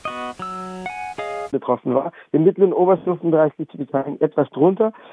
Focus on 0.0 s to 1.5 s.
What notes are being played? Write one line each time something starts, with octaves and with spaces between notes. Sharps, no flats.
B3 F#4 D#5
F#3 E6
F#5 G#5
G#4 C#5 D#5 F5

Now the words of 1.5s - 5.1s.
betroffen war. Im mittleren Oberstufenbereich liegt die Beteiligung etwas drunter.